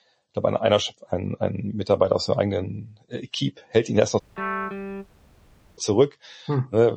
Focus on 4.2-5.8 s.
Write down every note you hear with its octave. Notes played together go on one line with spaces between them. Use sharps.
G3 A3
G3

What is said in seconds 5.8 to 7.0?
zurück. Hm. Ne?